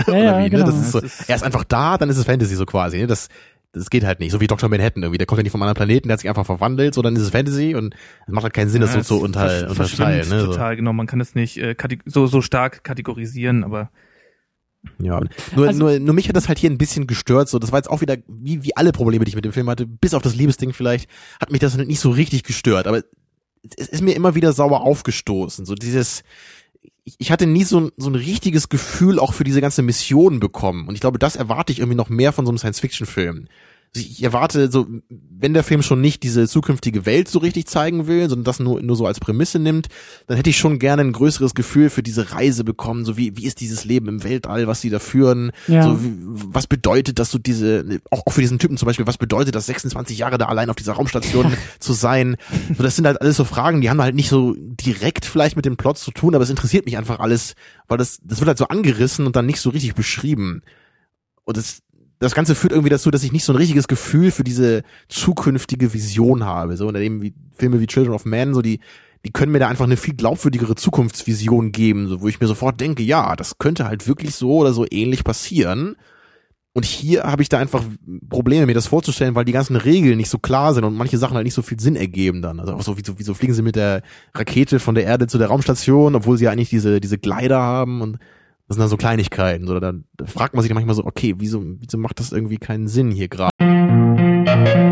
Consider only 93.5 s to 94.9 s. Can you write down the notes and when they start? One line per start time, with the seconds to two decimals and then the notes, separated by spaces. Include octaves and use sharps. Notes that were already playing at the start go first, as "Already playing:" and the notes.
93.61 F3
93.89 A#2
94.18 F3
94.47 A#2 D#5
94.66 C#5
94.75 F3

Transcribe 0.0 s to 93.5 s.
Ja, Oder ja, genau. ne? Das ist so, Das ist- er ist einfach da, dann ist es Fantasy so quasi. Ne? Das, das geht halt nicht. So wie Dr. Manhattan irgendwie. Der kommt ja nicht vom anderen Planeten, der hat sich einfach verwandelt, so dann ist es Fantasy und es macht halt keinen Sinn, das so Ja, zu es unter, unterteilen. Ne? So. Total, genau. Man kann es nicht äh, so, so stark kategorisieren, aber Ja, nur, Also- nur, nur mich hat das halt hier ein bisschen gestört. So, das war jetzt auch wieder wie, wie alle Probleme, die ich mit dem Film hatte, bis auf das Liebesding vielleicht, hat mich das nicht so richtig gestört. Aber es ist mir immer wieder sauer aufgestoßen. So dieses, ich- ich hatte nie so ein, so ein richtiges Gefühl auch für diese ganze Mission bekommen. Und ich glaube, das erwarte ich irgendwie noch mehr von so einem Science-Fiction-Film. Also Ich erwarte so, wenn der Film schon nicht diese zukünftige Welt so richtig zeigen will, sondern das nur, nur so als Prämisse nimmt, dann hätte ich schon gerne ein größeres Gefühl für diese Reise bekommen, so wie, wie ist dieses Leben im Weltall, was sie da führen, Ja. so wie, was bedeutet, dass du diese, auch, auch für diesen Typen zum Beispiel, was bedeutet das 26 Jahre da allein auf dieser Raumstation zu sein? So, das sind halt alles so Fragen, die haben halt nicht so direkt vielleicht mit dem Plot zu tun, aber es interessiert mich einfach alles, weil das, das wird halt so angerissen und dann nicht so richtig beschrieben. Und das, das Ganze führt irgendwie dazu, dass ich nicht so ein richtiges Gefühl für diese zukünftige Vision habe. So, und eben wie Filme wie Children of Man, so die, die können mir da einfach eine viel glaubwürdigere Zukunftsvision geben, so, wo ich mir sofort denke, ja, das könnte halt wirklich so oder so ähnlich passieren. Und hier habe ich da einfach Probleme, mir das vorzustellen, weil die ganzen Regeln nicht so klar sind und manche Sachen halt nicht so viel Sinn ergeben dann. Also auch so, wieso, wieso fliegen sie mit der Rakete von der Erde zu der Raumstation, obwohl sie ja eigentlich diese, diese Glider haben und das sind dann so Kleinigkeiten. So, da, da fragt man sich dann manchmal so, okay, wieso, wieso macht das irgendwie keinen Sinn hier gerade?